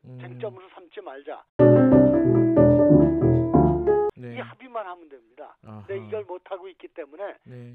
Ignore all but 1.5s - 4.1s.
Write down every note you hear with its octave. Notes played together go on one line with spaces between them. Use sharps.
B2 G#3 D4
C4
C2 D4
E4
B2 G#3
E4
E1 D4
D4
D2 D3 F3
E4
E1 E4
D2 D3 F3 F4
G#4